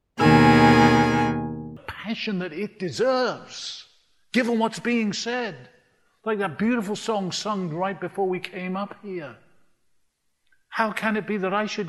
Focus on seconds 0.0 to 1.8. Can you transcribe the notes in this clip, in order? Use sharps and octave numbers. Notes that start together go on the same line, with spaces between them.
D#2 B2 D#3 G#4 G#5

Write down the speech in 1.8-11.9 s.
passion that it deserves, given what's being said. Like that beautiful song sung right before we came up here. How can it be that I should